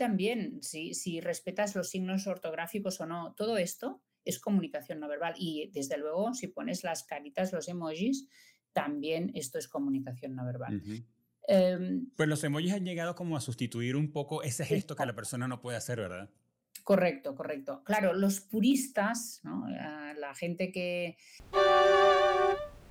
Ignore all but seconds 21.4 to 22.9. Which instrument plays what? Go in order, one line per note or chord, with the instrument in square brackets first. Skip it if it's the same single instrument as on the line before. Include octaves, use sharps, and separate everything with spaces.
[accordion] F#4 G4 D6 [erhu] D5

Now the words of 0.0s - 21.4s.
también, si, si respetas los signos ortográficos o no, todo esto es comunicación no verbal. Y desde luego, si pones las caritas, los emojis, también esto es comunicación no verbal. Em, pues los emojis han llegado como a sustituir un poco ese gesto que la persona no puede hacer, ¿verdad? Correcto, correcto. Claro, los puristas, la gente que,